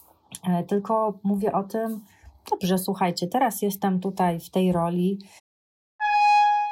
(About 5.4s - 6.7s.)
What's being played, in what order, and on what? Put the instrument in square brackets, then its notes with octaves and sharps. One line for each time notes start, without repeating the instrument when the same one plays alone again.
[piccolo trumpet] G#5